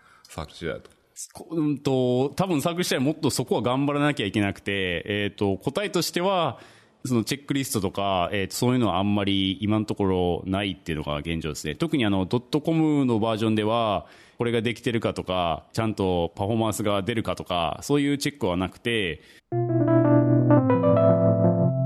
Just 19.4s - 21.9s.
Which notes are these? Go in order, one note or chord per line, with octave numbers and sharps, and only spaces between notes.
B2 F4
B2 E4
D4
B2 E4
B2 D4
B2
B2
D4
A2 C4
F3 B4
D5
A2 E5
F3
A2
F3
C3